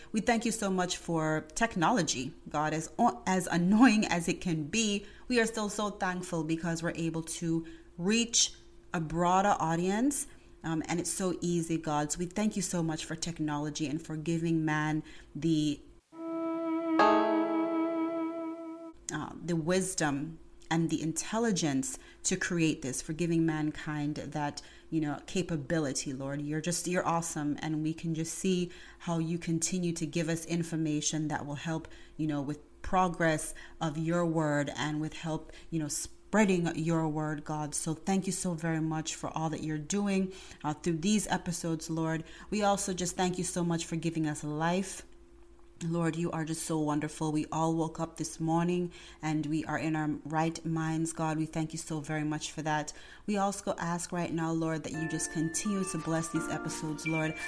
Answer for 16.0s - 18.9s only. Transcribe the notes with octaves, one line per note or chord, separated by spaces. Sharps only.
E4
A3 D#4 G#4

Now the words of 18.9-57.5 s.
uh, the wisdom and the intelligence to create this, for giving mankind that, you know, capability, Lord. You're just, you're awesome. And we can just see how you continue to give us information that will help, you know, with progress of your word and with help, you know, spreading your word, God. So thank you so very much for all that you're doing uh, through these episodes, Lord. We also just thank you so much for giving us life Lord, you are just so wonderful. We all woke up this morning and we are in our right minds, God. We thank you so very much for that. We also ask right now, Lord, that you just continue to bless these episodes, Lord.